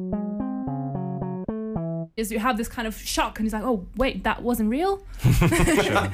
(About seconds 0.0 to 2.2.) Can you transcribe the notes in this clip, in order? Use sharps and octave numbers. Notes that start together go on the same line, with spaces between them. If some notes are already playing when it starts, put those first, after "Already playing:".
Already playing: F#3
G#3
C4
C#3
F#3
F#3
A3
E3